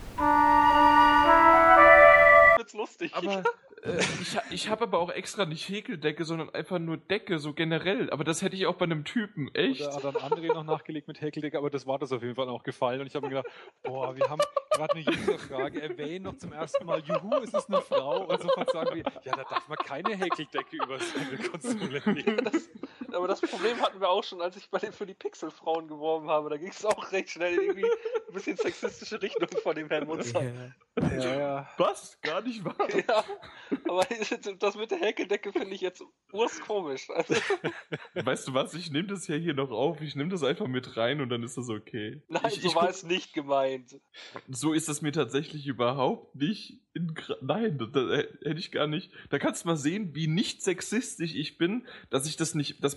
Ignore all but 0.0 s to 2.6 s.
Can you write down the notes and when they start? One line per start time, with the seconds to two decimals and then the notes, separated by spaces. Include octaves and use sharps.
0.17 B5
0.20 D4 A#5
0.73 D4
1.25 E4 A#5
1.52 F#5
1.77 D5 E5